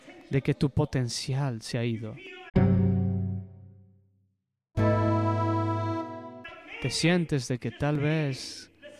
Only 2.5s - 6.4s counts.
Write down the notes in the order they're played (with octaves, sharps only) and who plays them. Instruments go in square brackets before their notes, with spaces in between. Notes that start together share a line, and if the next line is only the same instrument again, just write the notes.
[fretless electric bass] G2 C3 F#3
[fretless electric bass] G#2 A3 [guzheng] B2 A4 [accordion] E4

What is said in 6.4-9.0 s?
Te sientes de que tal vez,